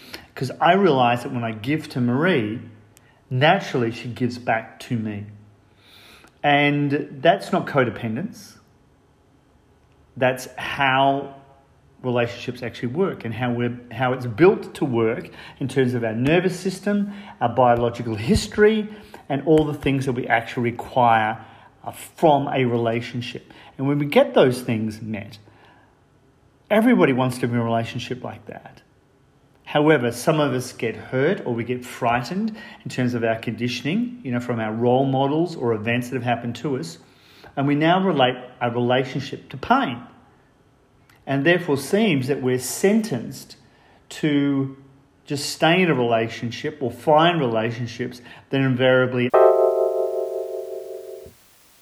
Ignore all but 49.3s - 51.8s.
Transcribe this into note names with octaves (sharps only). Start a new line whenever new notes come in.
F#4 G4 A4 C5 D#5 E5